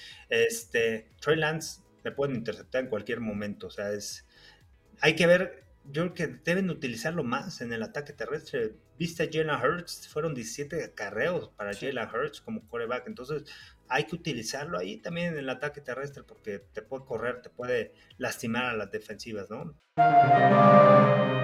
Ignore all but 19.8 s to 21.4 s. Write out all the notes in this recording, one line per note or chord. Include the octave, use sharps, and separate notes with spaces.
D#3 F5
D3
F5
C3
G3 D#5
G#3 D5
C4
D3
C3
D#5